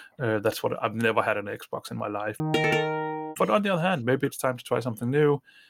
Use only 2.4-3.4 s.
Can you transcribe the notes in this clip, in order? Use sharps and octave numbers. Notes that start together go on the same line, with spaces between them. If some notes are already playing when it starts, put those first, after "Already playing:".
Already playing: D#3
A#4
A4
A#4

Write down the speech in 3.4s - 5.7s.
But on the other hand, maybe it's time to try something new.